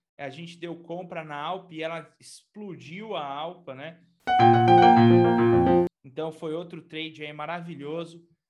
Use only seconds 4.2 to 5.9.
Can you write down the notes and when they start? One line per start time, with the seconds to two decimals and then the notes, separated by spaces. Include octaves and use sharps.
4.27 F#5
4.39 A#2 G5
4.53 A#2 F#5
4.68 F3 G5
4.78 F#5
4.82 A#3 G5
4.96 A#2
5.10 F3
5.24 A#3
5.38 A#2
5.53 F2
5.66 F3